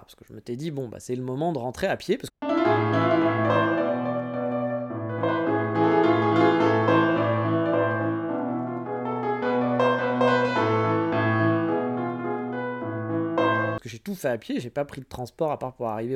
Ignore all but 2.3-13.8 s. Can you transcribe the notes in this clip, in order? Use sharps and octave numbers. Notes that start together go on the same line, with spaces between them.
D4
E4
F4
A2 G#4
E3 E4
F4
E4
A2 E4
D5
E3 C5
B2 D5
D5
B2 D5
D5
D5
A2
B4
E3
C5
B4
A2 G#4
E3 G#4
A4
G#4
A2 F4
G#4
E3 F4
G#4
A2 A4
E3 C5
A2 D5
E3
D5
A2 C5
E3
B2 D4
D4
E4
F4
B2 G#4
A4
G#4
B2 B4
D5
C5
B2 B4
C5
B4
B4
A2 A4
E3
A2
E3
B2 G#4
F4
F4
B2 G#4
B4
A2
E3
A2 C5